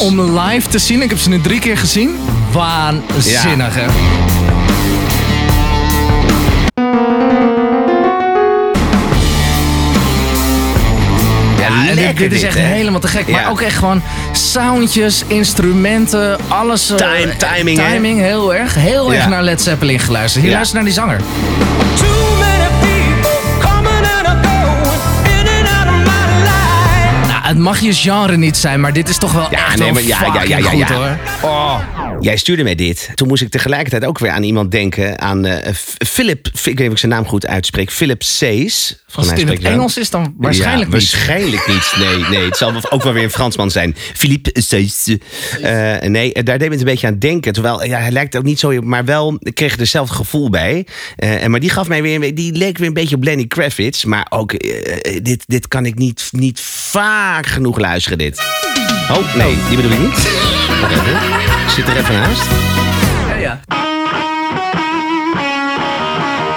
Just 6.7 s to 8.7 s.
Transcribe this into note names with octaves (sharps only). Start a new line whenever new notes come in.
B3
A#3
B3
C4
B3
A#3
B3
C4
F4
F#4
F#4
G#4